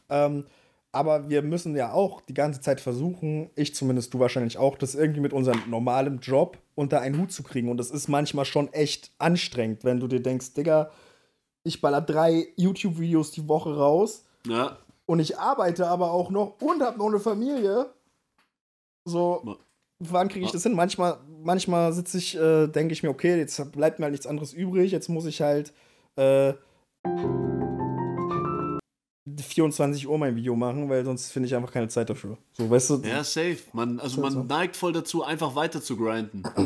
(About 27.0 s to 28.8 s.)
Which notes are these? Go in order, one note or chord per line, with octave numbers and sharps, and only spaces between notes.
F3 G5
C2
C2
C2 G5
C2 A5
F3 A#5
F3 C6
D6
D2
E6
D3
E6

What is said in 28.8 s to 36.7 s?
24 Uhr mein Video machen, weil sonst finde ich einfach keine Zeit dafür. So, weißt du? Ja, safe. Man, also man neigt voll dazu, einfach weiter zu grinden.